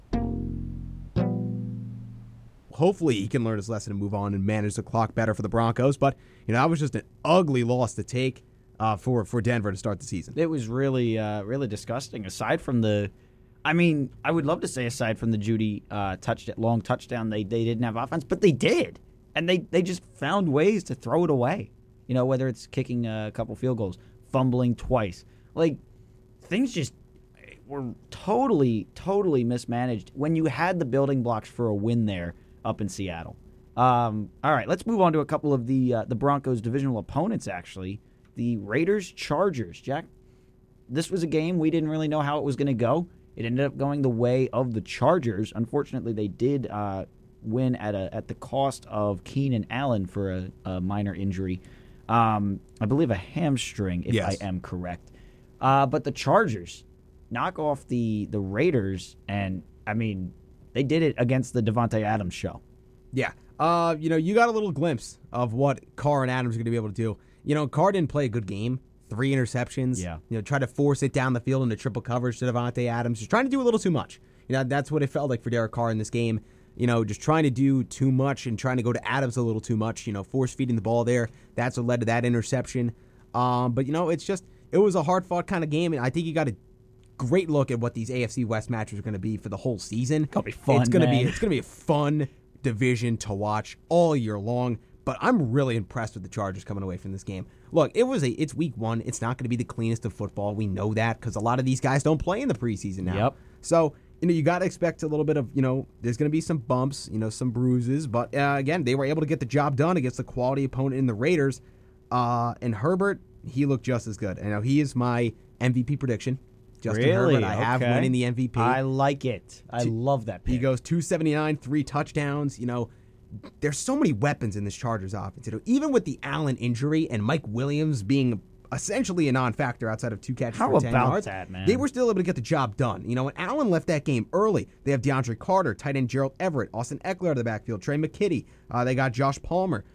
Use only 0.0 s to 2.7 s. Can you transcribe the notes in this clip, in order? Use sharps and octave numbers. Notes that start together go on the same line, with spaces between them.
F1 A#3
A#2 F3 G3 B3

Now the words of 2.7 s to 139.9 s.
hopefully he can learn his lesson and move on and manage the clock better for the Broncos. But, you know, that was just an ugly loss to take uh, for, for Denver to start the season. It was really, uh, really disgusting. Aside from the, I mean, I would love to say aside from the Jeudy uh, touch, long touchdown, they they didn't have offense, but they did, and they they just found ways to throw it away. You know, whether it's kicking a couple field goals, fumbling twice, like things just were totally, totally mismanaged when you had the building blocks for a win there up in Seattle. Um, all right, let's move on to a couple of the uh, the Broncos' divisional opponents. Actually, the Raiders Chargers. Jack, this was a game we didn't really know how it was going to go. It ended up going the way of the Chargers. Unfortunately, they did uh, win at a at the cost of Keenan Allen for a, a minor injury. Um, I believe a hamstring, if Yes. I am correct. Uh, but the Chargers knock off the the Raiders, and I mean, they did it against the Davante Adams show. Yeah. Uh, you know, you got a little glimpse of what Carr and Adams are going to be able to do. You know, Carr didn't play a good game. Three interceptions. Yeah. You know, try to force it down the field into triple coverage to Davante Adams. Just trying to do a little too much. You know, that's what it felt like for Derek Carr in this game. You know, just trying to do too much and trying to go to Adams a little too much. You know, force feeding the ball there. That's what led to that interception. Um, but you know, it's just it was a hard fought kind of game, and I think you got a great look at what these AFC West matches are going to be for the whole season. Gonna be fun, It's going to be it's going to be a fun division to watch all year long. But I'm really impressed with the Chargers coming away from this game. Look, it was a it's week one. It's not going to be the cleanest of football. We know that because a lot of these guys don't play in the preseason now. Yep. So you know you got to expect a little bit of you know there's going to be some bumps, you know some bruises. But uh, again, they were able to get the job done against the quality opponent in the Raiders. Uh, and Herbert, he looked just as good. And now he is my MVP prediction. Justin really, Herbert, I have Okay. winning the MVP. I like it. I love that. He goes 279, three touchdowns. You know, there's so many weapons in this Chargers offense. You know, even with the Allen injury and Mike Williams being essentially a non-factor outside of two catches How for 10 about yards, that, man? they were still able to get the job done. You know, when Allen left that game early, they have DeAndre Carter, tight end Gerald Everett, Austin Ekeler out of the backfield, Tre' McKitty. Uh, they got Josh Palmer,